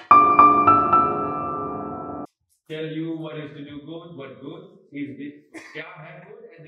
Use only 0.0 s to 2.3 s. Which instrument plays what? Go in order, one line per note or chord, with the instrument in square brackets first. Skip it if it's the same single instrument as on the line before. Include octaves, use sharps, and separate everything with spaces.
[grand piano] D6
D6
E6
E6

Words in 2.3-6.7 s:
tell you what is to do good, what good is this, kya hai good, and